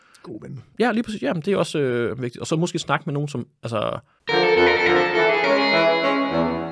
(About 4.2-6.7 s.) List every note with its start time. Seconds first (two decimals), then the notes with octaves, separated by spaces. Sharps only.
4.29 D3 F3 A#4
4.43 A4
4.57 F2 A4
4.67 A#4
4.76 A4
4.86 D3 F3 A#4
4.96 A4
5.15 E3 A4
5.29 G#4
5.44 G#3 C#4 A#4
5.58 G#4
5.73 E3
6.02 G#3 C#4
6.31 E2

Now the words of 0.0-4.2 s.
God ven. Ja, lige præcis. Jamen, det er også øh, vigtigt. Og så måske snakke med nogen, som altså,